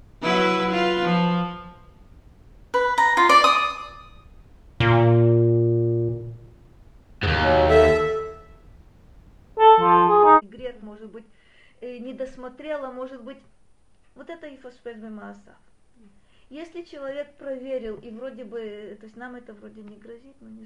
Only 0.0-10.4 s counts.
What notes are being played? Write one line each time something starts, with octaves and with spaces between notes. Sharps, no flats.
F#3 E4 B4
F4 B4
F3
B4
A#5
F4
D5
D#6
A#2
D#2 G#2
B2 F#3
A4 E5
A4
F3
G#4
D#4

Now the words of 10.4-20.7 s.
грех, может быть, э, не досмотрела, может быть, вот это и бемаасав. Если человек проверил, и вроде бы, то есть нам это вроде не грозит, но не